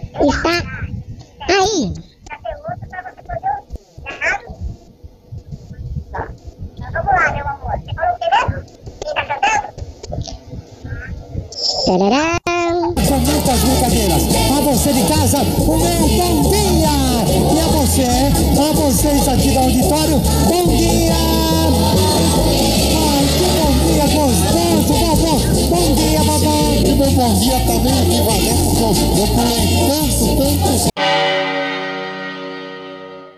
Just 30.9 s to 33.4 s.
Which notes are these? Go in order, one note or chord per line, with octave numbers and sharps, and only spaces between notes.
F#2 D#3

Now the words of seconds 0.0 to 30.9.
está aí. Tarará. Com muitas brincadeiras. A você de casa, o meu bom dia! E a você, a vocês aqui do auditório, bom dia! Bom dia, vovó! E meu bom dia também devagar, porque eu, eu pulei tanto, tanto.